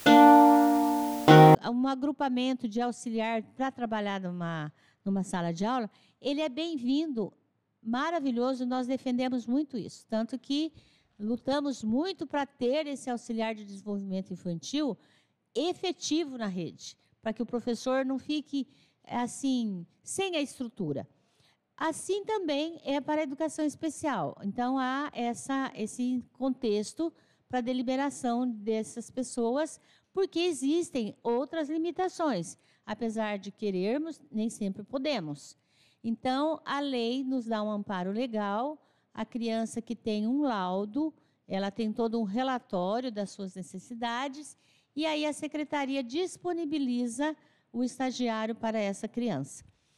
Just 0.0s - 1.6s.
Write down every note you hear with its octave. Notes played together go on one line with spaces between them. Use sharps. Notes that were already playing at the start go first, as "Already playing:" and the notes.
A#3 D4
D#3 C4 F#4 A#4